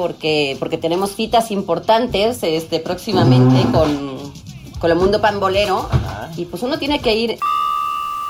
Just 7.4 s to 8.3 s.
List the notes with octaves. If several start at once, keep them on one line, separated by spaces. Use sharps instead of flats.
D6 D#6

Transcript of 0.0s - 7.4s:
Porque, porque tenemos citas importantes este, próximamente con, con el mundo pambolero. Ajá. Y pues uno tiene que ir.